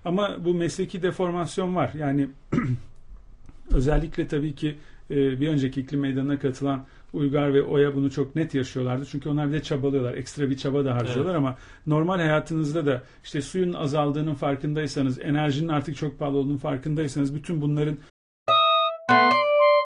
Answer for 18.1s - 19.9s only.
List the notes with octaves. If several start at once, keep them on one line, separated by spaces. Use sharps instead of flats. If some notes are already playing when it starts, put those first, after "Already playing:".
E5 D#6
A3 B3 C6
D5
C6